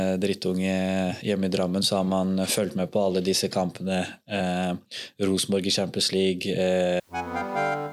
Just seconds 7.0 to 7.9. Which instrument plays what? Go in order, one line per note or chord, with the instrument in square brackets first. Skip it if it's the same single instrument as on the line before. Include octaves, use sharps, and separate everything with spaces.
[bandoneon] F2 F#5 G#5
B3
F5 G5
G3
D3 F5 G5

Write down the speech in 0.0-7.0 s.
drittunge hjemme i Drammen, så har man fulgt med på alle disse kampene. Rosenborg i Champions League,